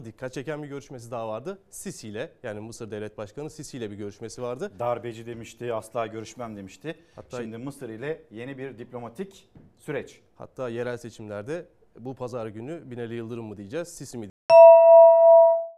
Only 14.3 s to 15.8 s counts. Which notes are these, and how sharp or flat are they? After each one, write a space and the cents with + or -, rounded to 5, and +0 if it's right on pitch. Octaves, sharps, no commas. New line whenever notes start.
E5 +15 A#5 +40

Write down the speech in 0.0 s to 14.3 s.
Dikkat çeken bir görüşmesi daha vardı. Sisi ile yani Mısır Devlet Başkanı Sisi ile bir görüşmesi vardı. Darbeci demişti, asla görüşmem demişti. Hatta- Şimdi Mısır ile yeni bir diplomatik süreç. Hatta yerel seçimlerde bu pazar günü Binali Yıldırım mı diyeceğiz, Sisi mi